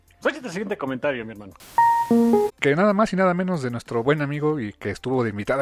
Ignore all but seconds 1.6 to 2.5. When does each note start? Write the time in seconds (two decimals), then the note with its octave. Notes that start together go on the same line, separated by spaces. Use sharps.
1.78 A#5
2.11 A#3
2.33 G#4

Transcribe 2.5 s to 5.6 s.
Que nada más y nada menos de nuestro buen amigo y que estuvo de invitada